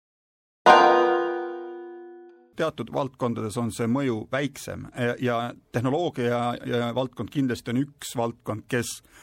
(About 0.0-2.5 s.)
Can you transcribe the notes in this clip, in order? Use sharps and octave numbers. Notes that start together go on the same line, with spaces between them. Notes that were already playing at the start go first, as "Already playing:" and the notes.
B3 F4 A#4 G5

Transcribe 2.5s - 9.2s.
teatud valdkondades on see mõju väiksem. Ja tehnoloogia ja valdkond kindlasti on üks valdkond, kes